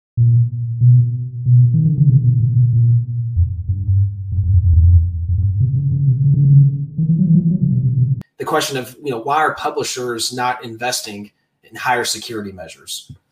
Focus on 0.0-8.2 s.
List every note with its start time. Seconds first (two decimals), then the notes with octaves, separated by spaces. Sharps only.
0.17 A#2
0.81 B2
1.46 B2
1.74 D#3
1.86 D3
1.98 C#3
2.10 C3
2.24 B2
2.40 A#2
2.56 B2
2.73 A#2
3.36 F2
3.68 G2
4.32 G2
4.43 F#2
4.54 F2
4.64 F2
4.73 E2
4.83 F2
5.28 F#2
5.38 G2
5.60 C3
5.75 C#3
5.92 C#3
6.08 C3
6.24 C#3
6.34 D3
6.45 C#3
6.98 D#3
7.09 E3
7.19 F#3
7.27 E3
7.35 F3
7.51 F#3
7.62 C#3
7.73 C3
7.84 C3
7.98 C3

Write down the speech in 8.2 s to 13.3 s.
the question of, you know, why are publishers not investing in higher security measures?